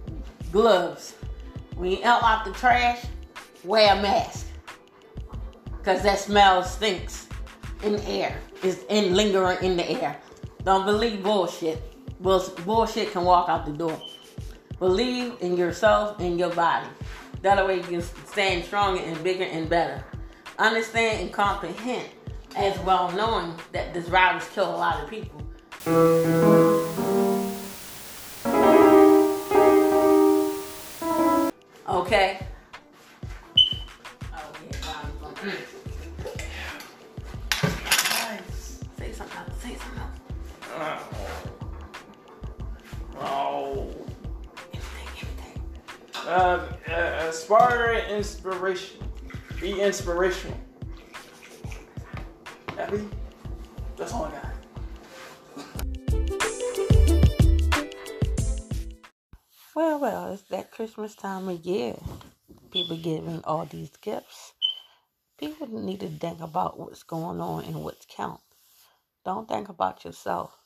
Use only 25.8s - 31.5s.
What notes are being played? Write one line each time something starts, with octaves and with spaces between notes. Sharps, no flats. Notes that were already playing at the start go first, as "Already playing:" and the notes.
E3
E3
E3 G#3
G3 A#3
A#3 C#4
E4 G#4
D#4 G4
E4 G#4
D#4 G4
G#4
D#4 G4
D#4 G4
E4
D#4
C#4 E4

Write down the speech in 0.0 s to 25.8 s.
gloves. When you out the trash, wear a mask. Cause that smell stinks in the air. It's in lingering in the air. Don't believe bullshit. Bull- Bullshit can walk out the door. Believe in yourself and your body. That way you can stand stronger and bigger and better. Understand and comprehend as well knowing that this virus killed a lot of people.